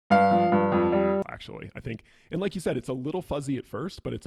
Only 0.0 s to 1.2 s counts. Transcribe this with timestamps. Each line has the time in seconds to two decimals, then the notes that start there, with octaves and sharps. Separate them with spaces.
0.10 G2 F5
0.31 F3
0.52 G2
0.72 F2
0.92 G3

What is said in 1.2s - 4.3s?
Yes. Actually, I think, and like you said, it's a little fuzzy at first, but it's